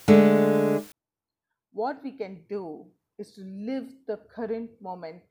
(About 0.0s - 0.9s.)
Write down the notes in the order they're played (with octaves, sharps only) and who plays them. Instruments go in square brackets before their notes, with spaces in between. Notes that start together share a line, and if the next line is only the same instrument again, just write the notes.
[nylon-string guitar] D3 G#3 A3